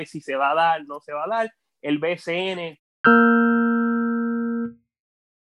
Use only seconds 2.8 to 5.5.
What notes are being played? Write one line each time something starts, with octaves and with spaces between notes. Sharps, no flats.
A#3 A#4 E6 F6 G6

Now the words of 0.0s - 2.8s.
si se va a dar, no se va a dar, el BCN